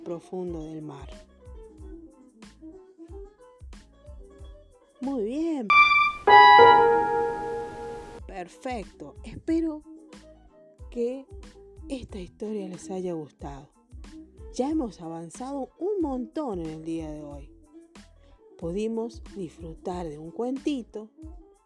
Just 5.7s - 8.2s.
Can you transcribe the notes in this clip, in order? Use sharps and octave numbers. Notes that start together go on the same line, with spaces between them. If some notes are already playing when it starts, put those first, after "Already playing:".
Already playing: D6
G#4 B5
A#4